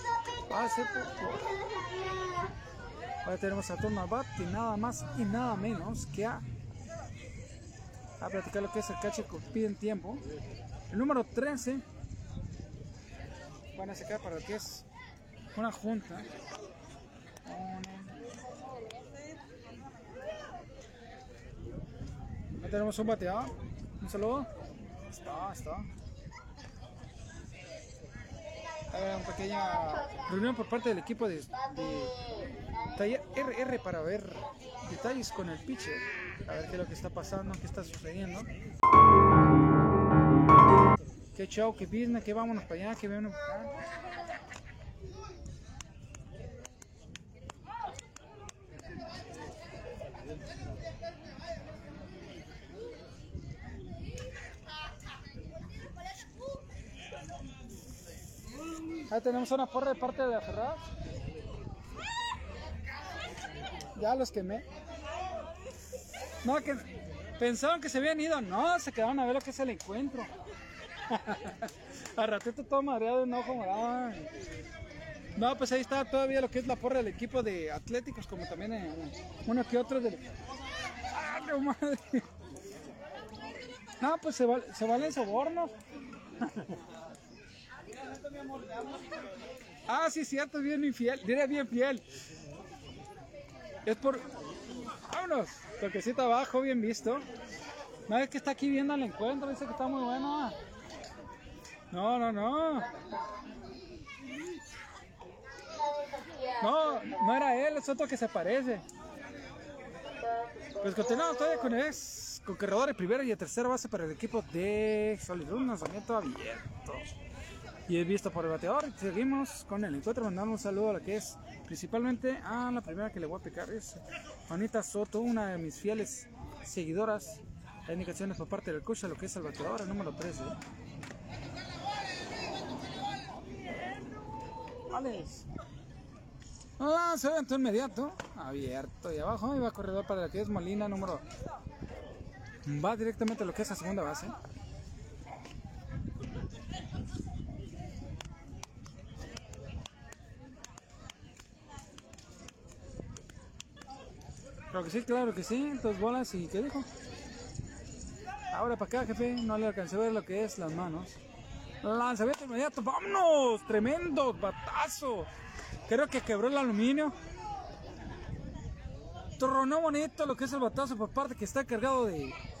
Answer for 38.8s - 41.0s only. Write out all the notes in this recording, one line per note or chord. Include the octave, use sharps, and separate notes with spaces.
C6
F1 C#6
G3
D#2
C#3
F1
G3
D#2
C#3
F1 C#6
C6
G3 A#5
C6